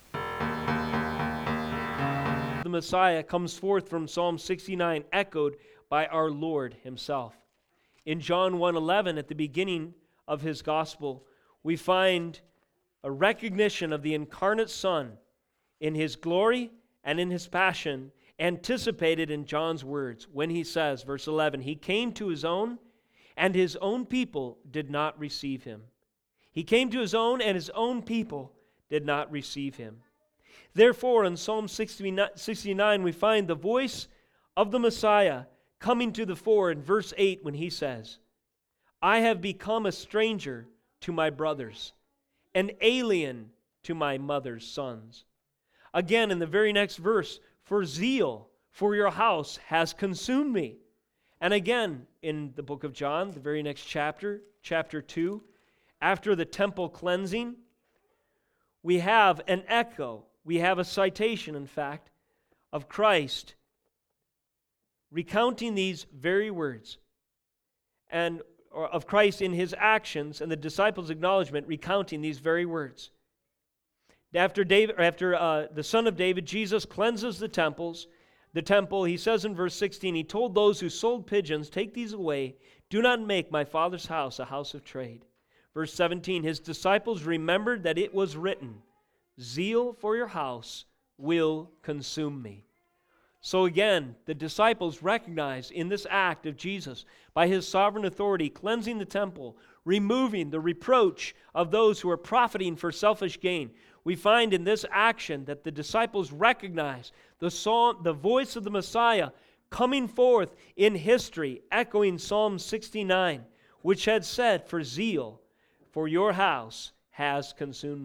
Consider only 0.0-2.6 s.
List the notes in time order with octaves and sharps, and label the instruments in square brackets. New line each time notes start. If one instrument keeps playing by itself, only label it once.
[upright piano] E1
D#2
D#2
D#2
D#2
D#2
E1
C#3
D#2